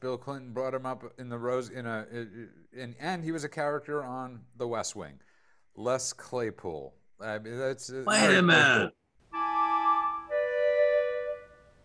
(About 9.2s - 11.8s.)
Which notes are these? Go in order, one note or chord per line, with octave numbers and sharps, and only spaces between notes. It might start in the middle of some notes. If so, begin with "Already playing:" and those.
E4 G#5 A5 D6
B4 D5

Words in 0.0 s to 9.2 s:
Bill Clinton brought him up in the rose in a, in, and he was a character on The West Wing. Les Claypool. I mean, that's uh, Wait a minute.